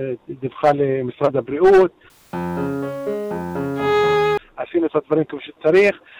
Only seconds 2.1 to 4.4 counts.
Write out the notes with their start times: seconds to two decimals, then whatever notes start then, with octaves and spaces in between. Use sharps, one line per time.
2.33 F2
2.57 C#3
2.82 C#4
3.06 G#3
3.31 F2
3.55 C#3
3.79 F1 G#4
4.03 D#2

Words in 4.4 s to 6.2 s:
עשינו את הדברים כמו שצריך.